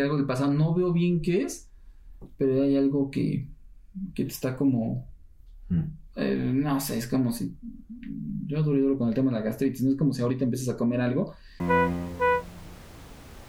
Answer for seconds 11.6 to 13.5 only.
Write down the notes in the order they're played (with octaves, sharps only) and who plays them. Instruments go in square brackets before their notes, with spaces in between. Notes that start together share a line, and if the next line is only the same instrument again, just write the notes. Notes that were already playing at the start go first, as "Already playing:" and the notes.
Already playing: [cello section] F2
[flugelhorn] B4
B4